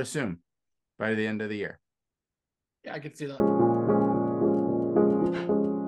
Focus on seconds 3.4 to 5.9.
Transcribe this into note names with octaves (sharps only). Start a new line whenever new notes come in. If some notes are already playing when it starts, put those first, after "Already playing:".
Already playing: A#2 F3 G#3 C#4
A#2
F3 G#3 C#4
A#2
F3 G#3 C#4
A#2
F3 G#3 C#4
F3
G#3 C#4